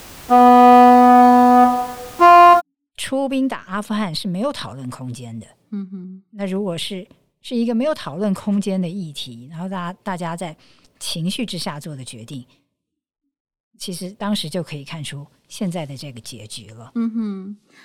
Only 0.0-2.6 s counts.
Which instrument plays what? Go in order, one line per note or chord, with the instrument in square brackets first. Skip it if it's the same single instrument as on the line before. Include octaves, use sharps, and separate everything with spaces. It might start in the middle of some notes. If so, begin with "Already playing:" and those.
[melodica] B3
F4